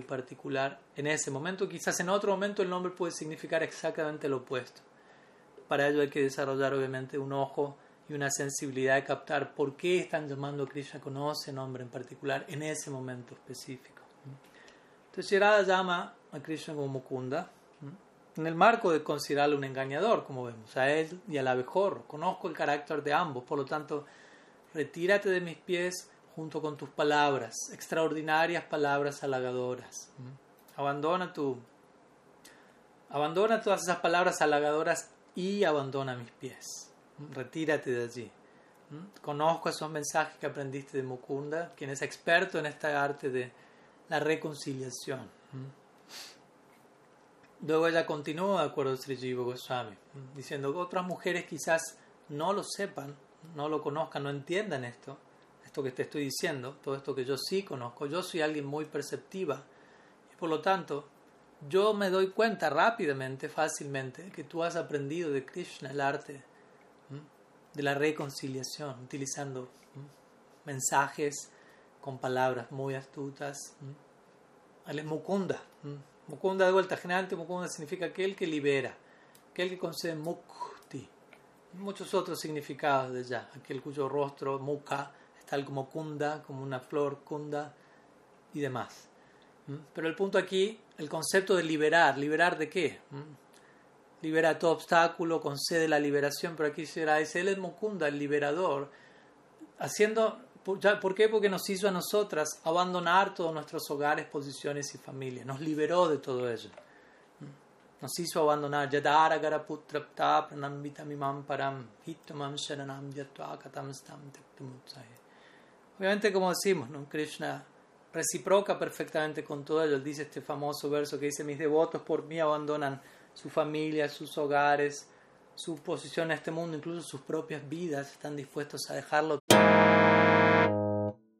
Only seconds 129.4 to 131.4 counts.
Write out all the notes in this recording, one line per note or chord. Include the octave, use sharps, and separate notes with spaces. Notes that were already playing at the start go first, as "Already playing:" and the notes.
G#2 E3 A#3